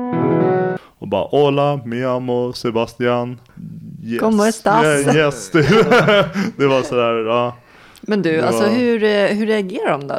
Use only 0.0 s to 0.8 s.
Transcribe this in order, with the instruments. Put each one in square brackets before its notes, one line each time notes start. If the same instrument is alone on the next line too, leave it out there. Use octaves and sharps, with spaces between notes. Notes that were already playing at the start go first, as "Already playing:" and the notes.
Already playing: [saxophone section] B3
[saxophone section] B2 [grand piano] E3
[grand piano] C#3
E3
[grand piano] F#3 [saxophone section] F#4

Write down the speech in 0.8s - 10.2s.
och bara Hola, mi amo Sebastian. Yes. ¿Cómo estás? Yeah, yes. det var sådär, ja. Men du, Det alltså var- hur, eh, hur reagerar de då?